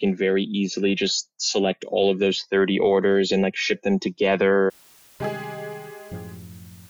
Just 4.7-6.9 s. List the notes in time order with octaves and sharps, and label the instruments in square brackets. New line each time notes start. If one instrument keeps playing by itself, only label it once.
[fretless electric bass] C3 D#3 G3 [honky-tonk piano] G#3 G4 G#4
[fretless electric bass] F#2 A2 F3